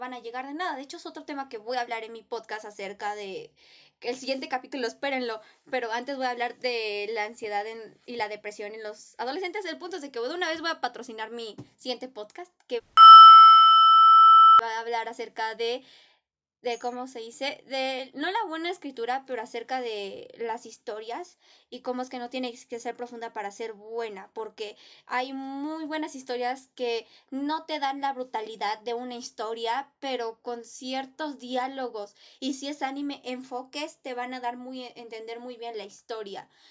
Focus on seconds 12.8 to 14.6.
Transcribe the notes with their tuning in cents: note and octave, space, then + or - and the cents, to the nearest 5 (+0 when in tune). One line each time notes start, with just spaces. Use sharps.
E6 +5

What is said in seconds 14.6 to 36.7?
va a hablar acerca de de cómo se dice, de no la buena escritura, pero acerca de las historias y cómo es que no tiene que ser profunda para ser buena, porque hay muy buenas historias que no te dan la brutalidad de una historia, pero con ciertos diálogos y si es anime enfoques te van a dar muy entender muy bien la historia